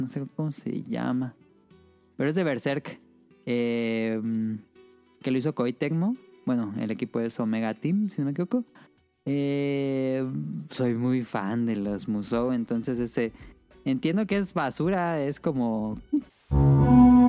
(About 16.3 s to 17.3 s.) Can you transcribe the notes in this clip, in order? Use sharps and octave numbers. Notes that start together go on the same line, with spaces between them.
C#2
B3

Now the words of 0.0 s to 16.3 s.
no sé cómo se llama, pero es de Berserk, eh, que lo hizo Koei Tecmo, bueno, el equipo es Omega Team, si no me equivoco. Eh, soy muy fan de los musou, entonces ese, entiendo que es basura, es como